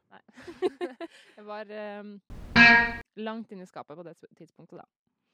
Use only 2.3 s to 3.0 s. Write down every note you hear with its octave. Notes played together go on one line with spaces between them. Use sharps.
A#3